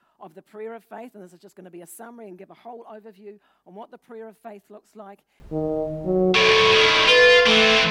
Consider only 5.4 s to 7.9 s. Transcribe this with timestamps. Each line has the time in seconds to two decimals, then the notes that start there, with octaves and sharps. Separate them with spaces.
5.52 D#3
6.05 F#3
6.35 C2 A2 A4
6.72 A2 D#3
7.08 F4 B4
7.46 E3 A3 C4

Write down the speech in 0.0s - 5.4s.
of the prayer of faith, and this is just going to be a summary and give a whole overview on what the prayer of faith looks like.